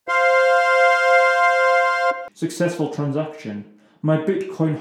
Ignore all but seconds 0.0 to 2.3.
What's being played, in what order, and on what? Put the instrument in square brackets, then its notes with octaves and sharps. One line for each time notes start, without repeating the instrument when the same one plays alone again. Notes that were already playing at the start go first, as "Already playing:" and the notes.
[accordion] C5 F5 C6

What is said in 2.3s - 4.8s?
successful transaction, my Bitcoin